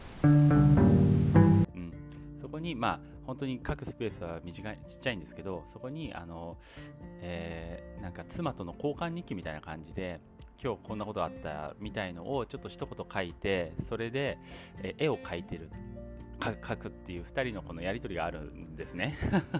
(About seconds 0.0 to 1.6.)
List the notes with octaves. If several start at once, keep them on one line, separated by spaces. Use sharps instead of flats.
D3
C2 D3
D1 F#2 A#2 G3
G#1 G2 E3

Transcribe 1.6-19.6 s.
うん。そこに、まあ、本当に書くスペースは短い、ちっちゃいんですけど、そこに、あの、えー、なんか妻との交換日記みたいな感じで、今日こんなことあったみたいのをちょっと一言書いて、それで、え絵を描いてる 書くっていう2人のこのやり取りがあるんですね。